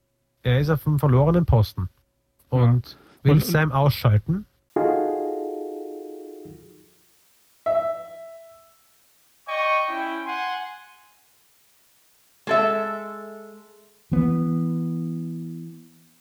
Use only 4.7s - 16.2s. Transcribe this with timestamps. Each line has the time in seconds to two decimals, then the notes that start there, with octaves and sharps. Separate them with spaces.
4.76 D#4 F4 F#4 G#4 A4
7.66 E5
9.48 D5 D#5 G5 C#6
9.89 C#4 E4 G5
10.26 F#5 G#5 C6
12.47 G#3 A4 E5
14.12 E3 B3